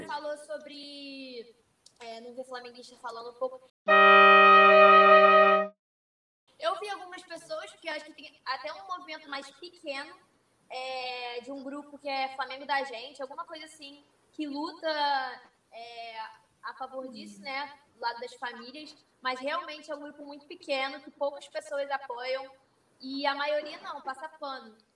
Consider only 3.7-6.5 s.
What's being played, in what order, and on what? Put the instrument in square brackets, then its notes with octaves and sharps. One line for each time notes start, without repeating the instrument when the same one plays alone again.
[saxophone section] G3 D#5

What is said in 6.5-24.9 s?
Eu vi algumas pessoas que acho que tem até um movimento mais pequeno é, de um grupo que é Flamengo da Gente, alguma coisa assim, que luta é, a favor disso, né? Do lado das famílias, mas realmente é um grupo muito pequeno, que poucas pessoas apoiam e a maioria não, passa pano.